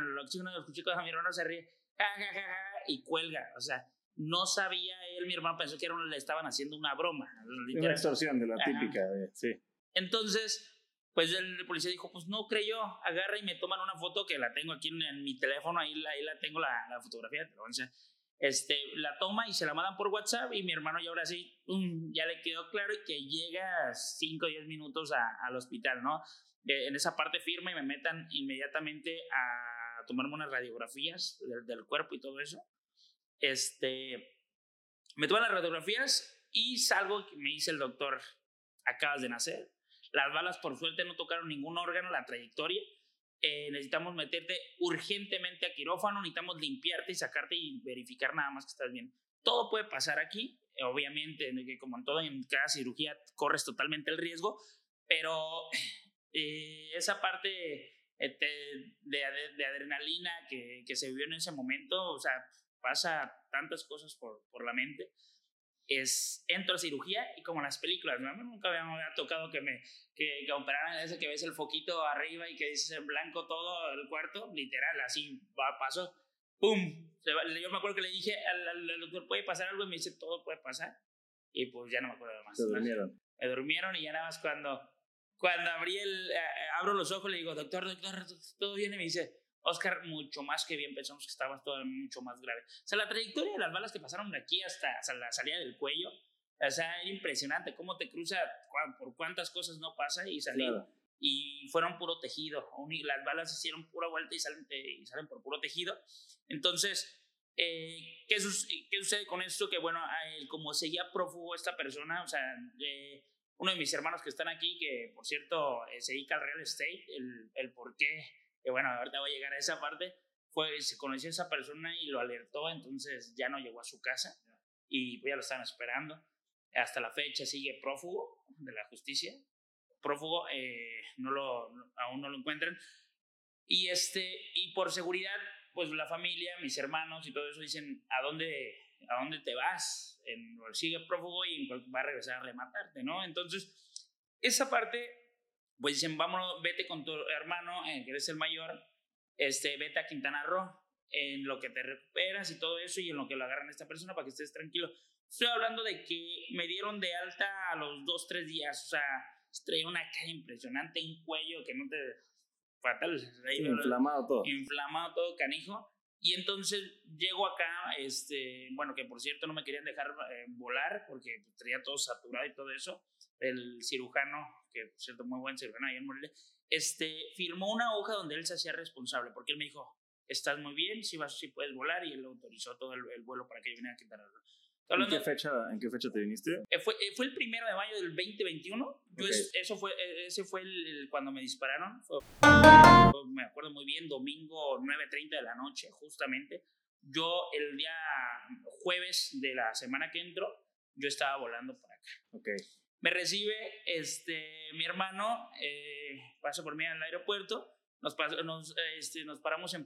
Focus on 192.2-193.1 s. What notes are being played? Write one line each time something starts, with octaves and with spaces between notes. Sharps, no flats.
F1 F2 D3 F#3 A#3 D4
D#4
F4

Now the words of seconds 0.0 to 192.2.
el oxígeno, escuché con mi hermano se ríe, ja, ja, ja, ja, y cuelga, o sea, no sabía él, mi hermano pensó que era le estaban haciendo una broma. Una extorsión de la típica, sí. Entonces, pues el policía dijo, pues no creyó, agarra y me toman una foto que la tengo aquí en, mi teléfono, ahí, ahí la tengo la, la fotografía, sea este, la toma y se la mandan por WhatsApp y mi hermano ya ahora sí, ya le quedó claro y que llega 5 o 10 minutos al hospital, ¿no? en esa parte firma y me metan inmediatamente a tomarme unas radiografías del, cuerpo y todo eso. Este, me toman las radiografías y salgo y me dice el doctor, acabas de nacer. Las balas por suerte no tocaron ningún órgano, la trayectoria eh, necesitamos meterte urgentemente a quirófano, necesitamos limpiarte y sacarte y verificar nada más que estás bien. Todo puede pasar aquí, obviamente, como en todo, en cada cirugía corres totalmente el riesgo, pero eh, esa parte de, de, adrenalina que, que, se vivió en ese momento, o sea, pasa tantas cosas por, por la mente es entro a cirugía y como en las películas, ¿no? nunca me había tocado que me que, que operaran ese que ves el foquito arriba y que dices en blanco todo el cuarto, literal, así va, paso, ¡pum! Yo me acuerdo que le dije al, doctor, ¿puede pasar algo? Y me dice, todo puede pasar. Y pues ya no me acuerdo de más. Se durmieron. Me durmieron y ya nada más cuando, cuando abrí el, eh, abro los ojos le digo, doctor, doctor, todo bien. Y me dice, Oscar, mucho más que bien pensamos que estaba todo mucho más grave. O sea, la trayectoria de las balas que pasaron de aquí hasta, la salida del cuello, o sea, era impresionante cómo te cruza, por cuántas cosas no pasa y salió. Y fueron puro tejido. Las balas hicieron pura vuelta y salen, y salen por puro tejido. Entonces, eh, ¿qué, ¿qué, sucede con esto? Que bueno, como seguía prófugo esta persona, o sea, eh, uno de mis hermanos que están aquí, que por cierto eh, se dedica al real estate, el, el por qué que bueno, ahorita voy a llegar a esa parte, fue, se conoció a esa persona y lo alertó, entonces ya no llegó a su casa y pues ya lo estaban esperando. Hasta la fecha sigue prófugo de la justicia, prófugo, eh, no lo, aún no lo encuentran. Y, este, y por seguridad, pues la familia, mis hermanos y todo eso dicen, ¿a dónde, a dónde te vas? En, sigue prófugo y va a regresar a rematarte, ¿no? Entonces, esa parte pues dicen, vámonos, vete con tu hermano, eh, que eres el mayor, este, vete a Quintana Roo, en lo que te recuperas y todo eso, y en lo que lo agarran a esta persona para que estés tranquilo. Estoy hablando de que me dieron de alta a los dos, tres días, o sea, traía una cara impresionante, un cuello que no te... fatal. inflamado todo. Inflamado todo, canijo. Y entonces llego acá, este, bueno, que por cierto no me querían dejar eh, volar porque traía todo saturado y todo eso. El cirujano, que por cierto, muy buen cirujano ahí en Morelia, este, firmó una hoja donde él se hacía responsable porque él me dijo, estás muy bien, si vas, si puedes volar y él autorizó todo el, vuelo para que yo viniera a Quintana Roo. ¿En qué, fecha, ¿En qué fecha te viniste? Eh, fue, eh, fue el primero de mayo del 2021. eso fue, ese fue el, cuando me dispararon.